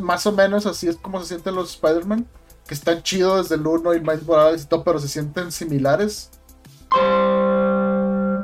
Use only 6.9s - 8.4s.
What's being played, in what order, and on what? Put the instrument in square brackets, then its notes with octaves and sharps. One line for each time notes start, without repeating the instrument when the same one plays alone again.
[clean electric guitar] G3 C5 C6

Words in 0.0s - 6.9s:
más o menos así es como se sienten los Spider-Man, que están chidos desde el 1 y más Morales y todo, pero se sienten similares